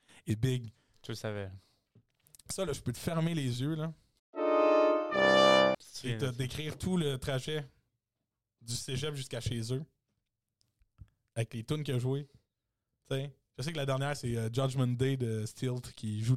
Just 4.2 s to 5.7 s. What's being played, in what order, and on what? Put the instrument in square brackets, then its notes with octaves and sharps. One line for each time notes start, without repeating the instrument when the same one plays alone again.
[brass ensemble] D4 D#4 F4 G#4 A4 D#5
C2 G2 D5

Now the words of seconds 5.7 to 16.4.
et te décrire tout le trajet du cégep jusqu'à chez eux. Avec les tunes qu'il a joué. Tu sais, je sais que la dernière, c'est euh, Judgment Day de Stilt qui joue